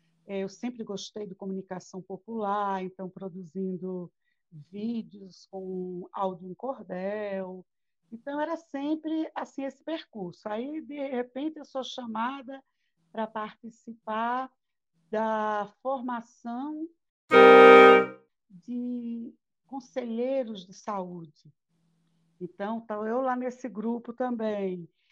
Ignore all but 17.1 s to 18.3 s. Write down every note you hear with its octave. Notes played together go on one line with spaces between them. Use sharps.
C3 G3 D#4 A#4 C5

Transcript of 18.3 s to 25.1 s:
de conselheiros de saúde. Então, estou eu lá nesse grupo também.